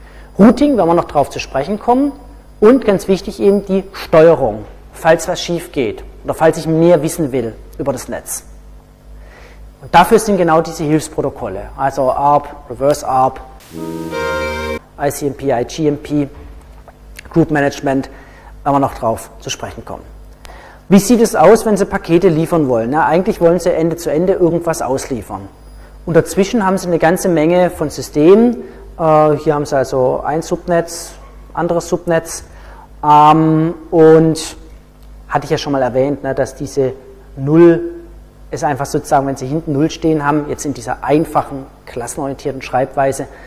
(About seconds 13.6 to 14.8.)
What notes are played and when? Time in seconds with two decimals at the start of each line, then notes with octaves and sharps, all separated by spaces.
13.71 E2 D#4
14.12 D#2 A#4 C5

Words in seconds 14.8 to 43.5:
ICMP, IGMP, Group Management, wenn wir noch drauf zu sprechen kommen. Wie sieht es aus, wenn Sie Pakete liefern wollen? Na, eigentlich wollen Sie Ende zu Ende irgendwas ausliefern. Und dazwischen haben Sie eine ganze Menge von Systemen. Äh, hier haben Sie also ein Subnetz, anderes Subnetz. Ähm, und hatte ich ja schon mal erwähnt, ne, dass diese Null ist einfach sozusagen, wenn Sie hinten Null stehen haben, jetzt in dieser einfachen, klassenorientierten Schreibweise,